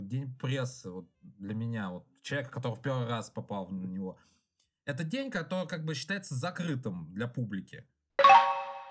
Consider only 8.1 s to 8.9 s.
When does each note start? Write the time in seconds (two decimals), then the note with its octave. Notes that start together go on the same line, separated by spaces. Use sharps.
8.19 C#5
8.24 C#6
8.29 G5
8.35 A#5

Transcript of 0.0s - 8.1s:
день прессы вот для меня, вот человека, который в первый раз попал на него. Это день, который как бы считается закрытым для публики.